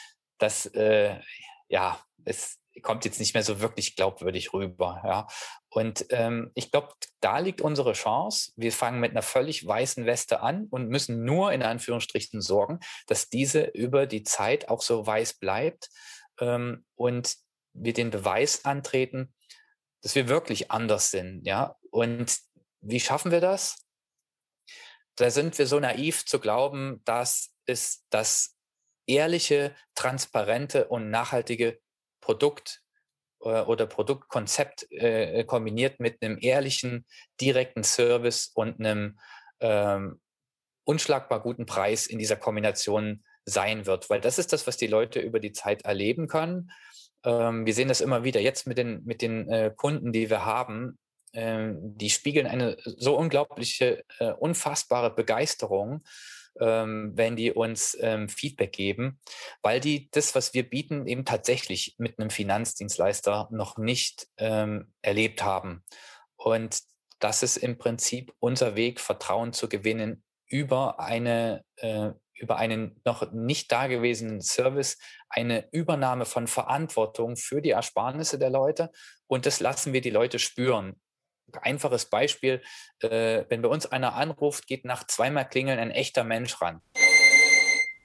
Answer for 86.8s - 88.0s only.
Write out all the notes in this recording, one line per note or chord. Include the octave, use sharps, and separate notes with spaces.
C7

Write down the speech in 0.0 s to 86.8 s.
das, äh, ja, es kommt jetzt nicht mehr so wirklich glaubwürdig rüber, ja. Und ähm, ich glaube, da liegt unsere Chance. Wir fangen mit einer völlig weißen Weste an und müssen nur in Anführungsstrichen sorgen, dass diese über die Zeit auch so weiß bleibt ähm, und wir den Beweis antreten, dass wir wirklich anders sind, ja. Und wie schaffen wir das? Da sind wir so naiv zu glauben, dass es das ehrliche, transparente und nachhaltige Produkt äh, oder Produktkonzept äh, kombiniert mit einem ehrlichen, direkten Service und einem ähm, unschlagbar guten Preis in dieser Kombination sein wird. Weil das ist das, was die Leute über die Zeit erleben können. Ähm, wir sehen das immer wieder jetzt mit den, mit den äh, Kunden, die wir haben. Ähm, die spiegeln eine so unglaubliche, äh, unfassbare Begeisterung ähm, wenn die uns ähm, Feedback geben, weil die das, was wir bieten, eben tatsächlich mit einem Finanzdienstleister noch nicht ähm, erlebt haben. Und das ist im Prinzip unser Weg, Vertrauen zu gewinnen über eine äh, über einen noch nicht dagewesenen Service, eine Übernahme von Verantwortung für die Ersparnisse der Leute. Und das lassen wir die Leute spüren einfaches Beispiel, äh, wenn bei uns einer anruft, geht nach zweimal Klingeln ein echter Mensch ran.